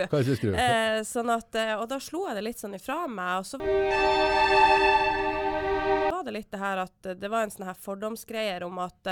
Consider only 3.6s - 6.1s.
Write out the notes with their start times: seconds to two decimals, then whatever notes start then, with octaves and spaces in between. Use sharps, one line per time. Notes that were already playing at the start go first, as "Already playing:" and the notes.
Already playing: D#4 G4
3.89 A5
5.12 D#4 G4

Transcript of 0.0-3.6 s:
Kan ikke skru. Eh, sånn at, eh, og da slo jeg det litt sånn ifra meg, og så